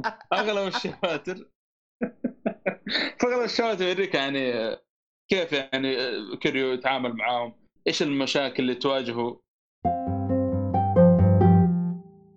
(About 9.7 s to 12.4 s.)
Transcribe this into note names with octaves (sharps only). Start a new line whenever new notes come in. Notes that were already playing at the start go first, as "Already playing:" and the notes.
C4 F5
G2
C4
G2
G2 G5
F3 C5
G2
F3 G4